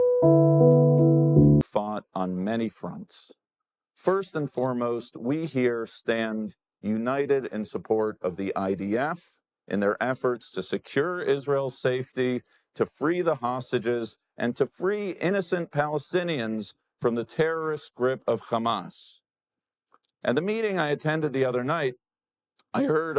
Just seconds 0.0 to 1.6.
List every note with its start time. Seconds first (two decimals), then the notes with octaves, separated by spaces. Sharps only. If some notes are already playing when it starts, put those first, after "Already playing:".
Already playing: B4
0.22 D3 E4
0.60 B3
0.98 E4
1.36 D2